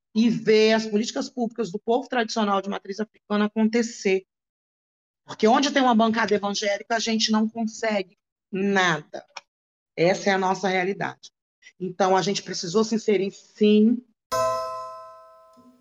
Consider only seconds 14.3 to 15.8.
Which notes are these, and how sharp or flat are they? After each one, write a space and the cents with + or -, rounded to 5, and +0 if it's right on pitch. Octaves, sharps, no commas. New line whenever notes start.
C5 -30 E5 -20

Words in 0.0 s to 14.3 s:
e ver as políticas públicas do povo tradicional de matriz africana acontecer. Porque onde tem uma bancada evangélica, a gente não consegue nada. Essa é a nossa realidade. Então, a gente precisou se inserir, sim,